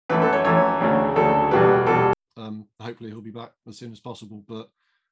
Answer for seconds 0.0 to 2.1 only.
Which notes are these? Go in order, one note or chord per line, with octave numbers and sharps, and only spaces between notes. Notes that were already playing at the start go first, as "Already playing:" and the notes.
F#2 E3 A3 B4
A4
C#5
F#2 E3 A3 C#5
D2 C#3 F#3 A3
D2 C#3 F#3 A3 A4
E2 B2 G3 B4
E2 B2 G3 A4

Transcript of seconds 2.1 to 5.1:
um, hopefully he'll be back as soon as possible. But